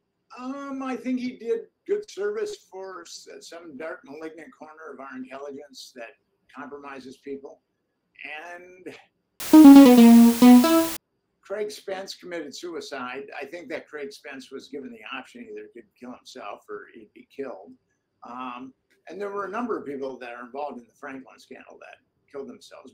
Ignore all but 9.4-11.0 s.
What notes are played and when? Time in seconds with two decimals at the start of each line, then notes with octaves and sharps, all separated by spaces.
9.53 D#4
9.64 C#4
9.75 C#4
9.85 B3
9.97 A#3
10.42 B3
10.64 E4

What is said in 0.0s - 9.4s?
Um, I think he did good service for some dark, malignant corner of our intelligence that compromises people. And